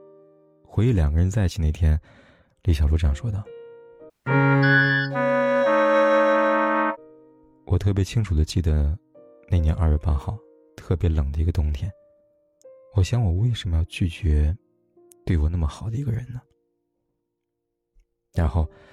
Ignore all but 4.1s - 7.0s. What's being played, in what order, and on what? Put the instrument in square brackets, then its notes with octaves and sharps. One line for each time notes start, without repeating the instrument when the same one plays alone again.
[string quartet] C#3 [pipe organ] A#4
[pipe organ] F#6 G#6 A6
[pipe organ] B3 [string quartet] C#5
[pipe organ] A3 D#4